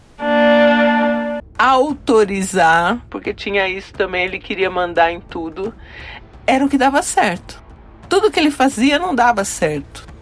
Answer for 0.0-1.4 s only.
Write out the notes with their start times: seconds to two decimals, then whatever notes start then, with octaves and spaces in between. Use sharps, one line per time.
0.23 A#3 D4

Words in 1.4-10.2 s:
autorizar, porque tinha isso também, ele queria mandar em tudo, era o que dava certo. Tudo que ele fazia não dava certo.